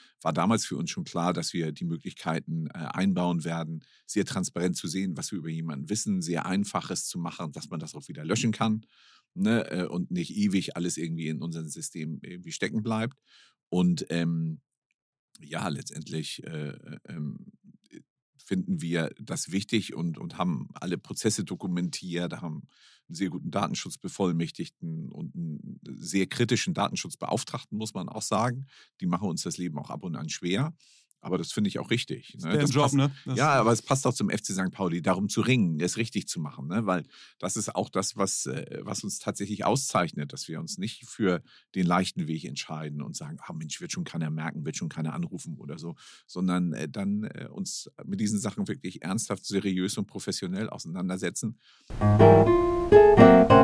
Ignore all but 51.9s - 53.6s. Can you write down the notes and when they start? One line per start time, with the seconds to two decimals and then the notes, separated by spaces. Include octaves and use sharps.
52.01 G#2
52.19 G#2 E3 F#3 G3 E4 A#4
52.46 F4
52.92 G#4 A4 E5
53.17 F#3 A#3 C4 C#5 E5 F#5
53.50 D2 C3 C#4 A#4 C5 F#5